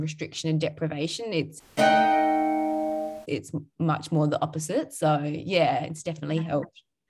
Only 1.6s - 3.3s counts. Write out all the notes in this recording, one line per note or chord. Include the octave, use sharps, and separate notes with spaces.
A3 D#4 D#5 E5 F#5 G5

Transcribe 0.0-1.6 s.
restriction and deprivation. It's